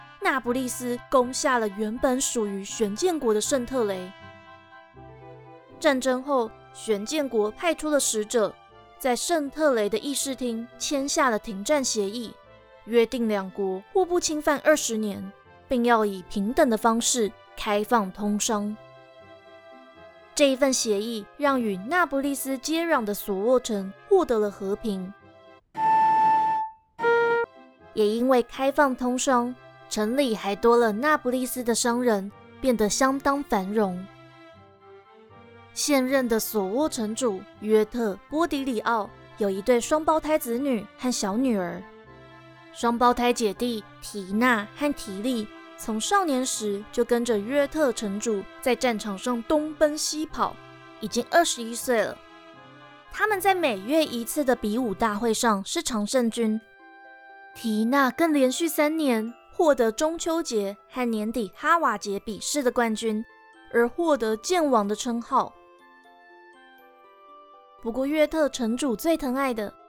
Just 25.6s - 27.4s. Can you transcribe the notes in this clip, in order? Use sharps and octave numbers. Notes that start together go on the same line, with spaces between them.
A5
A#4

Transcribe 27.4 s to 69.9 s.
也因为开放通商，城里还多了那不勒斯的商人，变得相当繁荣。现任的索沃城主约特波迪里奥有一对双胞胎子女和小女儿，双胞胎姐弟提娜和提利从少年时就跟着约特城主在战场上东奔西跑。已经二十一岁了。他们在每月一次的比武大会上是常胜军。缇娜更连续三年获得中秋节和年底哈瓦节比试的冠军，而获得剑王的称号。不过，约特城主最疼爱的